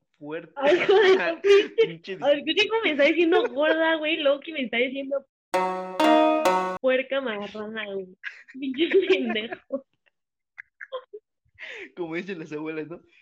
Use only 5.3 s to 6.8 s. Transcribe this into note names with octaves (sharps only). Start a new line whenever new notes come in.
F#3
A#3 D#4
F#3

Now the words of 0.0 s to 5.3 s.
fuerte. Ay, pinche. Pinche A ver, escuché cómo me está diciendo gorda, güey, luego que me está diciendo